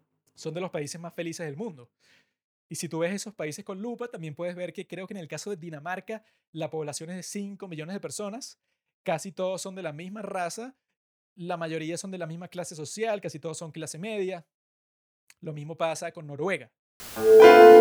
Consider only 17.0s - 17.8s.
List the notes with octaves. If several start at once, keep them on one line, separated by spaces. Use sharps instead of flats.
A2
A#2 D3 C4 F4 B4 G5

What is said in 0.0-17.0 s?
Son de los países más felices del mundo. Y si tú ves esos países con lupa, también puedes ver que creo que en el caso de Dinamarca la población es de 5 millones de personas, casi todos son de la misma raza, la mayoría son de la misma clase social, casi todos son clase media. Lo mismo pasa con Noruega.